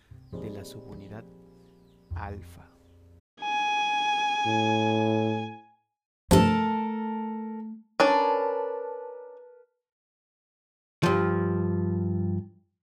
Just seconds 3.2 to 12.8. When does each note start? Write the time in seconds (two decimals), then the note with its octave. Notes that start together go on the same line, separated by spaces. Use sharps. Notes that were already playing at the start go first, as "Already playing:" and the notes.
3.42 G#5
4.46 A2
6.31 G2 C3 F3 A3 A4 A#4 A5
8.00 C#4 D4 A#4 B4 D5 A5
11.03 G2 F3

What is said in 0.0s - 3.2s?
de la subunidad alfa.